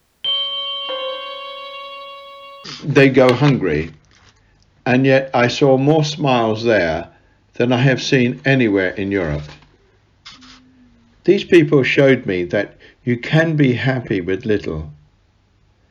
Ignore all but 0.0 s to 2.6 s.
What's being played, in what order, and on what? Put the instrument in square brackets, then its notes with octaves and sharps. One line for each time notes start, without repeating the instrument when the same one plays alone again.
[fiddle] C#5 [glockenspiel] G7
[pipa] C5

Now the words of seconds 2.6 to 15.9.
they go hungry. And yet I saw more smiles there than I have seen anywhere in Europe. These people showed me that you can be happy with little.